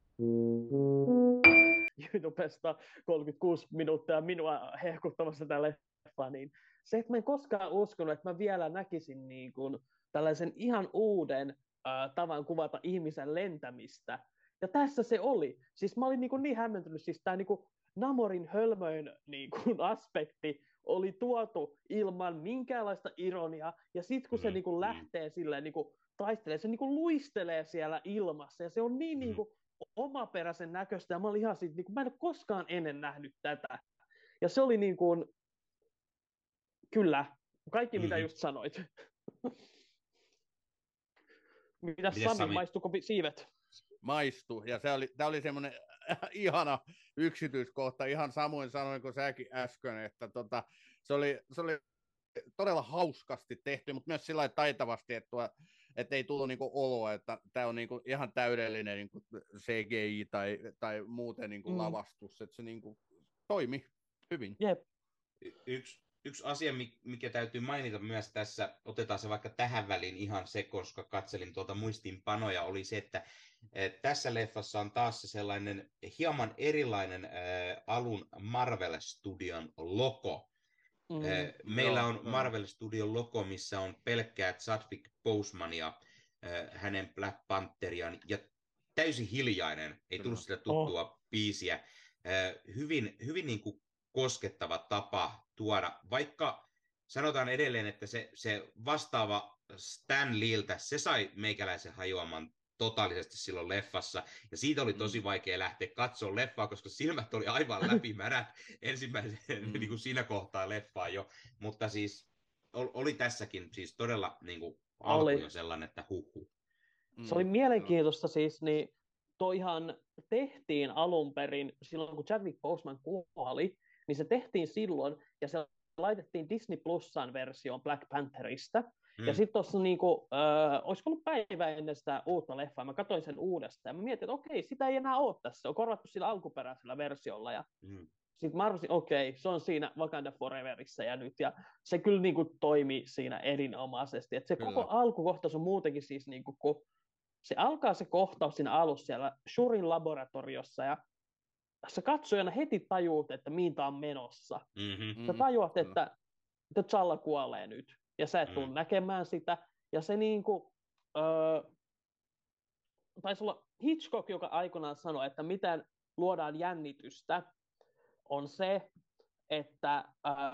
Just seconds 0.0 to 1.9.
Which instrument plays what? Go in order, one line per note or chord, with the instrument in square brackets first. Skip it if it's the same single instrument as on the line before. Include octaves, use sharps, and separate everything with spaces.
[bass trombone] A#2
C#3
B3
[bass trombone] E4 [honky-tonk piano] D7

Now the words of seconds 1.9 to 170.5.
YouTubesta 36 minuuttia minua hehkuttamassa tälle leffa, niin se, että mä en koskaan uskonut, että mä vielä näkisin niin kuin tällaisen ihan uuden äh, tavan kuvata ihmisen lentämistä. Ja tässä se oli. Siis mä olin niin, kuin niin hämmentynyt, siis tämä niin kuin Namorin hölmöin niin kuin aspekti oli tuotu ilman minkäänlaista ironiaa, ja sitten kun se mm, niin kuin mm. lähtee silleen niin kuin taistelee, se niin kuin luistelee siellä ilmassa, ja se on niin, mm. niin kuin omaperäisen näköistä, ja mä olin ihan siitä, niin kuin, mä en ole koskaan ennen nähnyt tätä. Ja se oli niin kuin, kyllä, kaikki mitä just sanoit. Mitä Sami, Sami, maistuuko siivet? Maistu, ja se oli, tämä oli semmoinen ihana yksityiskohta, ihan samoin sanoin kuin säkin äsken, että tota, se, oli, se oli todella hauskasti tehty, mutta myös sillä taitavasti, että, tuo, että ei tullut niinku oloa, että tämä on niinku ihan täydellinen niinku CGI tai, tai muuten niinku mm. lavastus, että se niinku toimi hyvin. Jep. Y- yksi, yksi asia, mikä täytyy mainita myös tässä, otetaan se vaikka tähän väliin ihan se, koska katselin tuota muistinpanoja, oli se, että tässä leffassa on taas se sellainen hieman erilainen alun Marvel Studion logo. Mm, Meillä joo, on Marvel Studion logo, missä on pelkkää Chadwick Bosemania, hänen Black Pantherian ja täysin hiljainen, ei tullut sitä tuttua oh. biisiä. Hyvin, hyvin niin kuin koskettava tapa tuoda, vaikka sanotaan edelleen, että se, se vastaava Stan Leeltä, se sai meikäläisen hajoamaan totaalisesti silloin leffassa, ja siitä oli tosi mm. vaikea lähteä katsoa leffaa, koska silmät oli aivan läpimärät ensimmäisen mm. niin kuin siinä kohtaa leffaa jo, mutta siis oli tässäkin siis todella niin kuin, alku jo sellainen, että huhu. Se oli mm. mielenkiintoista siis, niin toihan tehtiin alun perin silloin, kun Chadwick Boseman kuoli, niin se tehtiin silloin, ja se laitettiin Disney Plusan versioon Black Pantherista, Mm. Ja sitten tuossa niinku, äh, olisiko ollut päivä ennen sitä uutta leffaa, mä katsoin sen uudestaan, ja mä mietin, että okei, sitä ei enää ole tässä, se on korvattu sillä alkuperäisellä versiolla, ja mm. sitten mä arvasin, okei, se on siinä Wakanda Foreverissa ja nyt, ja se kyllä niinku toimi siinä erinomaisesti, että se kyllä. koko alkukohtaus on muutenkin siis, niinku, kun se alkaa se kohtaus siinä alussa siellä Shurin laboratoriossa, ja sä katsojana heti tajuut, että mihin tämä on menossa. Mm-hmm. Sä tajuat, että T'Challa kuolee nyt, ja sä et tule mm. näkemään sitä. Ja se niin kuin, öö, taisi olla Hitchcock, joka aikoinaan sanoi, että miten luodaan jännitystä, on se, että öö,